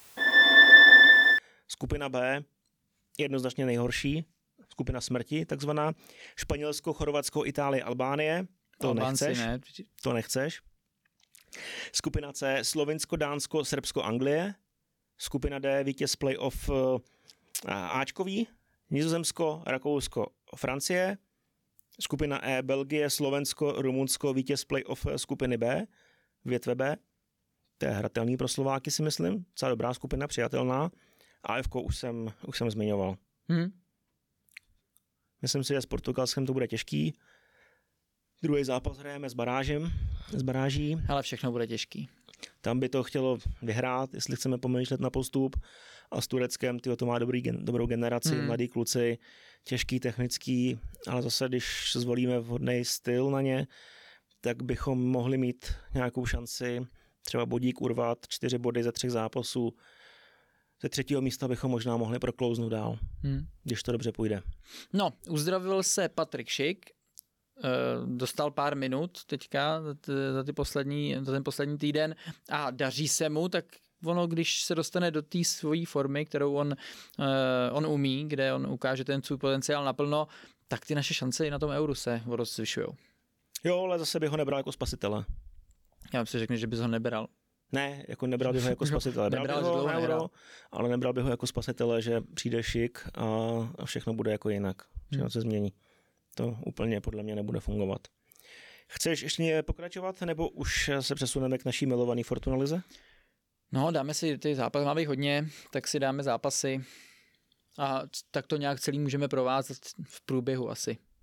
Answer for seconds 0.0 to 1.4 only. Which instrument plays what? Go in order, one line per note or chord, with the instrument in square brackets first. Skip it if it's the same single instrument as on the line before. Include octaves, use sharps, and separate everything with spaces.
[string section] A6